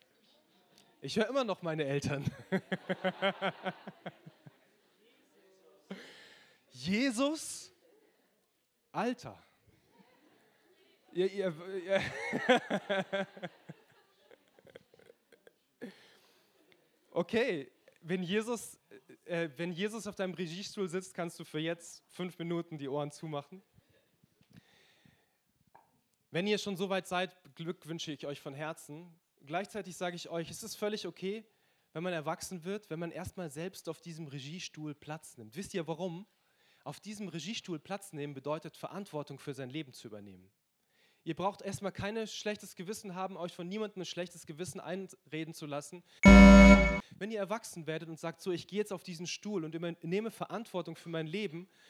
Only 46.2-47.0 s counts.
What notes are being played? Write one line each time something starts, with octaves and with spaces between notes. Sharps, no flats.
A1 G3 C#7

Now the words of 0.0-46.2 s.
Ich höre immer noch meine Eltern. Jesus? Alter. Ihr, ihr, ihr okay, wenn Jesus, äh, wenn Jesus auf deinem Regiestuhl sitzt, kannst du für jetzt fünf Minuten die Ohren zumachen. Wenn ihr schon so weit seid, Glück wünsche ich euch von Herzen gleichzeitig sage ich euch, es ist völlig okay, wenn man erwachsen wird, wenn man erstmal selbst auf diesem Regiestuhl Platz nimmt. Wisst ihr warum? Auf diesem Regiestuhl Platz nehmen bedeutet, Verantwortung für sein Leben zu übernehmen. Ihr braucht erstmal kein schlechtes Gewissen haben, euch von niemandem ein schlechtes Gewissen einreden zu lassen.